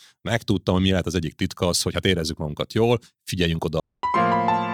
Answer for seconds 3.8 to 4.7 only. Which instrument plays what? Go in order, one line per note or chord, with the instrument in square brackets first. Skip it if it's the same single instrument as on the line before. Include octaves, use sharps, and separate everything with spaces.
[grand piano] B5
A2 F3 A#3 C6
B5
A5